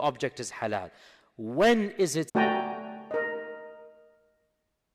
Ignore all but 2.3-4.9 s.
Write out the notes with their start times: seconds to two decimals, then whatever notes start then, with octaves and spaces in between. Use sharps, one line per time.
2.35 A3 F#4 D5 G5 G#5 A#5
3.11 A#4 D#5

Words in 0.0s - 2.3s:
object is halal. When is it